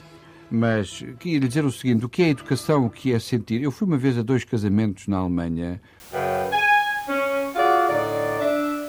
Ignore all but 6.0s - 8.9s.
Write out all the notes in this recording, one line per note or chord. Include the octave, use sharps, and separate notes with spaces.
F#2 C#3 B4 G5
G#5
C#4
F4 F#4 G#4 D5 F#5
A2 D3 D#4 D5
D4 E5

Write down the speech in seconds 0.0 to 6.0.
Mas queria lhe dizer o seguinte: o que é educação, o que é sentir? Eu fui uma vez a dois casamentos na Alemanha,